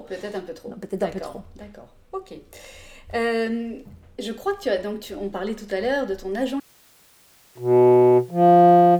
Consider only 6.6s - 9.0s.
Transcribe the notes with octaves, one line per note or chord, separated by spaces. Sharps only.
B2
F3